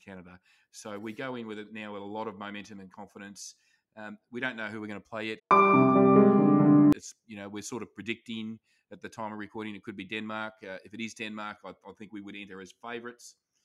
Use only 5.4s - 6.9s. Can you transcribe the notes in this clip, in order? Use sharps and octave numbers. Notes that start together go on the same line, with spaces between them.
G3 D6 D7
C3
G3
G#3
D3
D3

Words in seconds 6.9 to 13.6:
It's you know we're sort of predicting at the time of recording it could be Denmark. Uh, if it is Denmark, I, I, think we would enter as favourites.